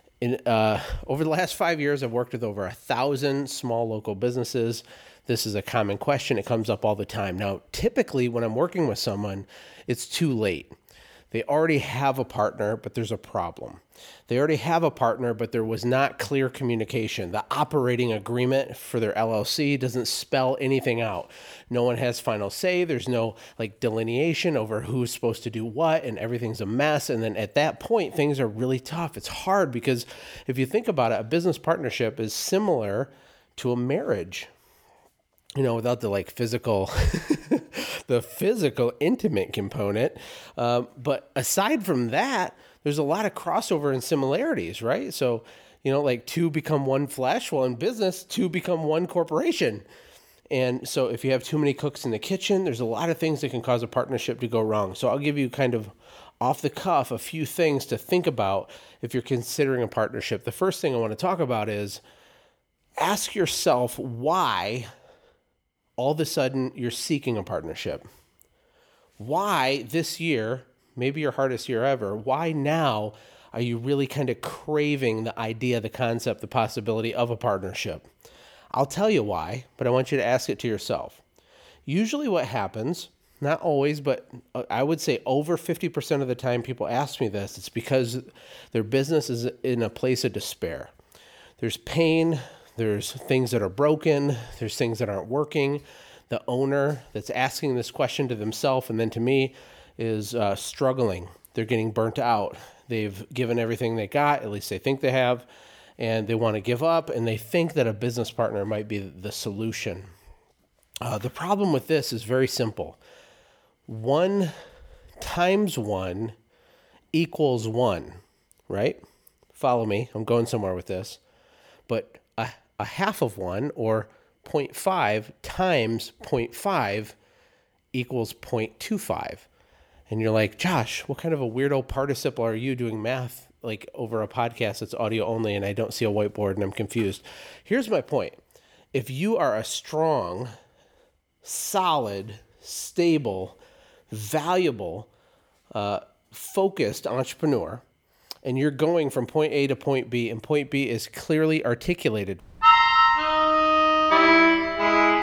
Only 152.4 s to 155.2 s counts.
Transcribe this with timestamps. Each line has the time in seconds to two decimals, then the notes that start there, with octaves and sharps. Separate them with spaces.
152.63 A#5 C6 E6
153.17 D#4
154.11 G3 E4
154.78 G#3 E4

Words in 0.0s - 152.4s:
in, uh, over the last five years, I've worked with over a thousand small local businesses. This is a common question. It comes up all the time. Now, typically, when I'm working with someone, it's too late. They already have a partner, but there's a problem. They already have a partner, but there was not clear communication. The operating agreement for their LLC doesn't spell anything out. No one has final say. There's no like delineation over who's supposed to do what, and everything's a mess. And then at that point, things are really tough. It's hard because if you think about it, a business partnership is similar to a marriage you know, without the like physical, the physical intimate component. Um, but aside from that, there's a lot of crossover and similarities, right? So, you know, like two become one flesh. Well, in business, two become one corporation. And so, if you have too many cooks in the kitchen, there's a lot of things that can cause a partnership to go wrong. So, I'll give you kind of off the cuff a few things to think about if you're considering a partnership. The first thing I want to talk about is ask yourself why all of a sudden you're seeking a partnership. Why this year, maybe your hardest year ever, why now are you really kind of craving the idea, the concept, the possibility of a partnership? I'll tell you why, but I want you to ask it to yourself. Usually, what happens, not always, but uh, I would say over 50% of the time people ask me this, it's because their business is in a place of despair. There's pain, there's things that are broken, there's things that aren't working. The owner that's asking this question to themselves and then to me is uh, struggling. They're getting burnt out. They've given everything they got, at least they think they have, and they want to give up, and they think that a business partner might be the solution. Uh, the problem with this is very simple one times one equals one, right? Follow me. I'm going somewhere with this. But a half of one or 0.5 times 0.5 equals 0.25. And you're like, Josh, what kind of a weirdo participle are you doing math like over a podcast that's audio only and I don't see a whiteboard and I'm confused? Here's my point. If you are a strong, solid, stable, valuable, uh, focused entrepreneur, and you're going from point A to point B, and point B is clearly articulated